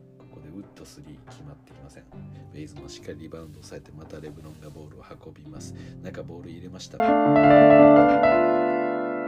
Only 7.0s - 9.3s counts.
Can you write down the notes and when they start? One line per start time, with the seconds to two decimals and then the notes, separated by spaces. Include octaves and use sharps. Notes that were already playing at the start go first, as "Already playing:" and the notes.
Already playing: A3 F5
7.08 D4
7.26 D3
7.36 E5
7.43 D3 F5
7.50 D5
7.56 A3 E5
7.70 E5
7.79 D4 F5
7.96 B3 F5
8.14 D4
8.23 E5
8.32 F4